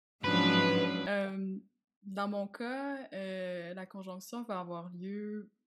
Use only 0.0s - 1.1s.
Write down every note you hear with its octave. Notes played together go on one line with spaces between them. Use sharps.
G#2 F3 F#3 C#4 D4 B4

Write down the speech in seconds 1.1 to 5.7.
Dans mon cas, la conjonction va avoir lieu